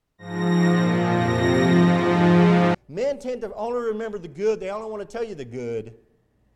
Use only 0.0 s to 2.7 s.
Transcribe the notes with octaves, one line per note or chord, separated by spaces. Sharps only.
G#2 F3 A#6
A#2 F3
F2 C3 F3 A#6
G#2 F3
G#2 F3